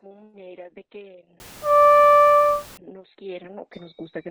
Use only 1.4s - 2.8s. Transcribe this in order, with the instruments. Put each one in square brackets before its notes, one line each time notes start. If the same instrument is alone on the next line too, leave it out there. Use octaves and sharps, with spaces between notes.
[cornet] D5